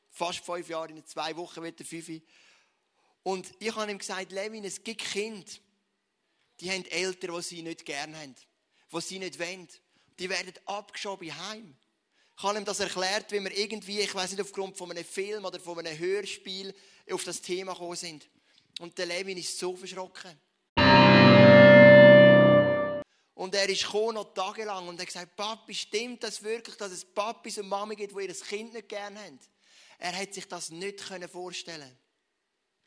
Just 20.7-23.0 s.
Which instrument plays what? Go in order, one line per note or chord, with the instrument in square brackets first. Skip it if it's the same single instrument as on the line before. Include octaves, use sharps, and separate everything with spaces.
[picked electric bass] G2 C3 [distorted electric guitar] D5 A#5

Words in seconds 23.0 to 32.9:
Und er ist gekommen, noch tagelang, und er hat gesagt, Papi, stimmt das wirklich, dass es Papis und Mami gibt, die ihr Kind nicht gern haben? Er hat sich das nicht vorstellen